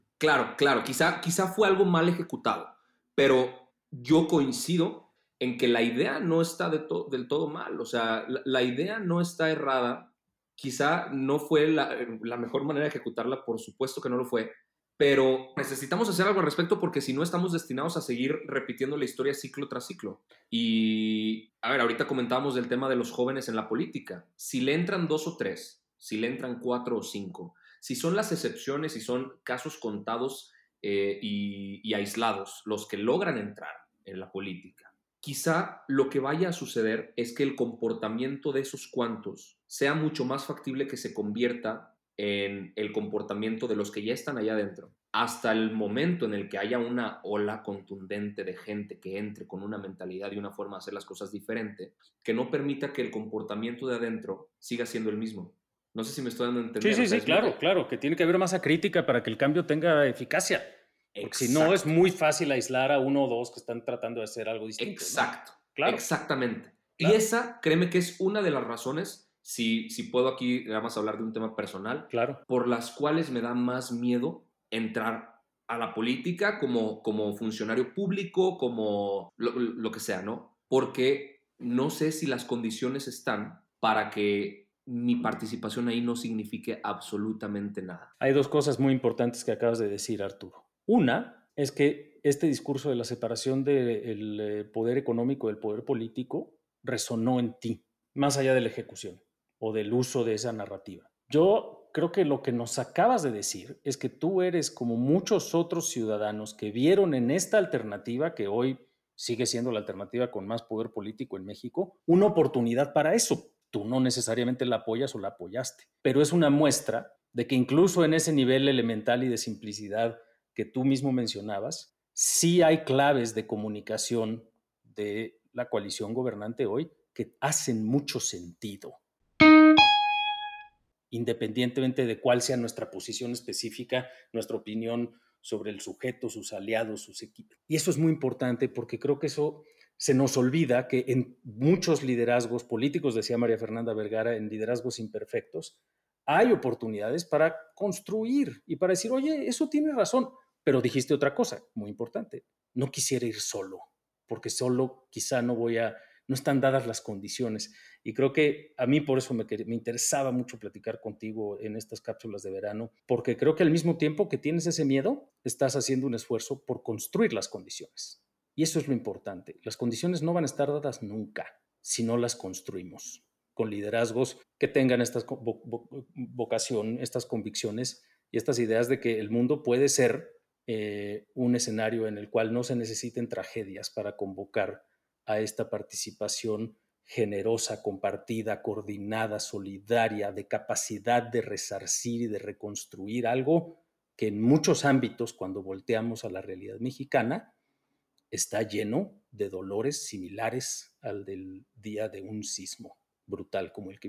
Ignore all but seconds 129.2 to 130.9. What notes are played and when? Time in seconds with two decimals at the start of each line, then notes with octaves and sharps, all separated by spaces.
129.41 D#4
129.78 G#5